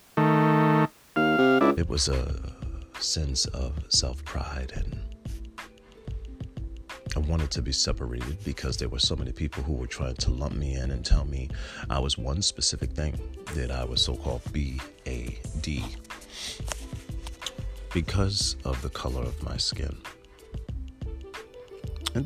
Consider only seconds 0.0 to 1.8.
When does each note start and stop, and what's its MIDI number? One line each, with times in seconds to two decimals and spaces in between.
0.17 0.85 51
0.17 0.85 57
1.16 1.38 39
1.16 1.58 77
1.38 1.59 48
1.61 1.71 37
1.61 1.70 62
1.61 1.70 64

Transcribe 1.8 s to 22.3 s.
it was a sense of self pride. And I wanted to be separated because there were so many people who were trying to lump me in and tell me I was one specific thing, that I was so called B A D because of the color of my skin. And